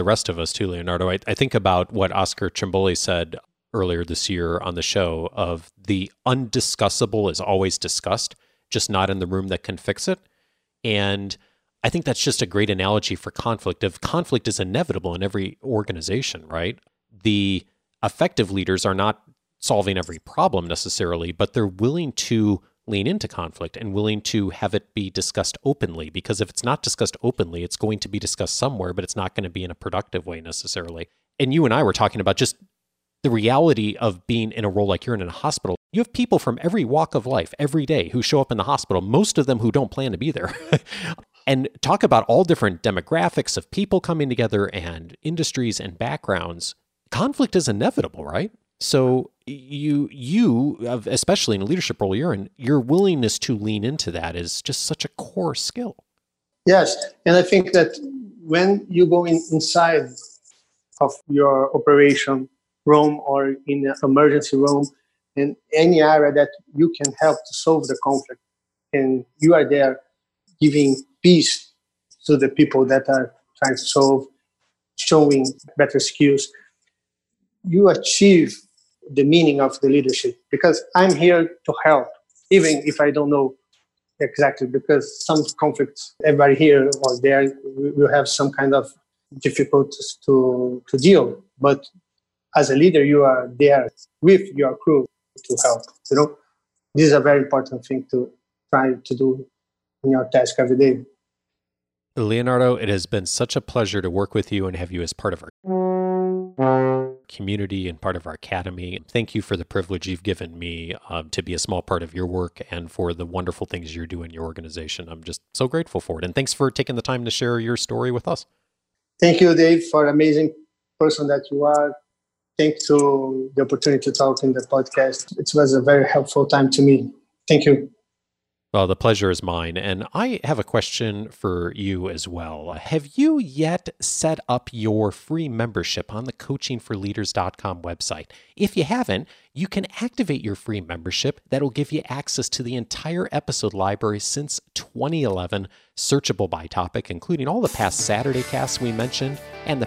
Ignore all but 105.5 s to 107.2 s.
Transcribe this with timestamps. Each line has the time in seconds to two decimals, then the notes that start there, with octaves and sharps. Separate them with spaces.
105.66 F#3
106.58 C3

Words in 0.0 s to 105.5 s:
rest of us too, Leonardo. I, I think about what Oscar Trimboli said earlier this year on the show of the undiscussable is always discussed, just not in the room that can fix it. And I think that's just a great analogy for conflict. If conflict is inevitable in every organization, right? The effective leaders are not solving every problem necessarily, but they're willing to lean into conflict and willing to have it be discussed openly because if it's not discussed openly it's going to be discussed somewhere but it's not going to be in a productive way necessarily. And you and I were talking about just the reality of being in a role like you're in, in a hospital. You have people from every walk of life every day who show up in the hospital most of them who don't plan to be there. And talk about all different demographics of people coming together and industries and backgrounds. Conflict is inevitable right? So you you especially in a leadership role you're in, your willingness to lean into that is just such a core skill. Yes, and I think that when you go in, inside of your operation room or in an emergency room, in any area that you can help to solve the conflict, and you are there giving peace to the people that are trying to solve, showing better skills, you achieve the meaning of the leadership because I'm here to help, even if I don't know exactly, because some conflicts, everybody here or there will have some kind of difficulties to, to deal. But as a leader, you are there with your crew to help. You know, this is a very important thing to try to do in your task every day. Leonardo, it has been such a pleasure to work with you and have you as part of our